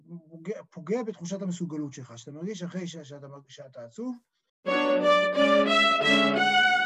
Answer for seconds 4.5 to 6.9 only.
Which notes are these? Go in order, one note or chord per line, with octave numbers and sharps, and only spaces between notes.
F#3 B3 D4 C#5
D5
G#3 C#4 D5
E5
D3 G#3 C#4 E5
F#5